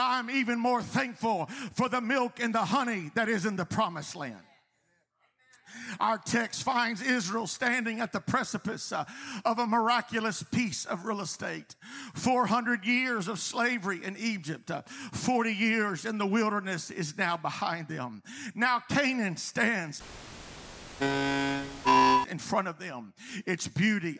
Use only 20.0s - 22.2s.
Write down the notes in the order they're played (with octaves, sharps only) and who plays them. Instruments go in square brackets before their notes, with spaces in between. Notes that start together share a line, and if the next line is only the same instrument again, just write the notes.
[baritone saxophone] C#3
[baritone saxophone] C3 [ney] B5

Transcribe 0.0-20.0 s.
I'm even more thankful for the milk and the honey that is in the promised land. Our text finds Israel standing at the precipice uh, of a miraculous piece of real estate. 400 years of slavery in Egypt, uh, 40 years in the wilderness is now behind them. Now Canaan stands